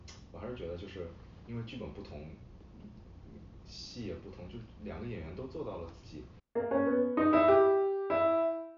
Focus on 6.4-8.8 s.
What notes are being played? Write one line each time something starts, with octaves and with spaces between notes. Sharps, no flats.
A#3
C#4
B3
D#4
E4
G4
E4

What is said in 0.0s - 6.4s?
我还是觉得就是因为剧本不同，戏也不同，就两个演员都做到了自己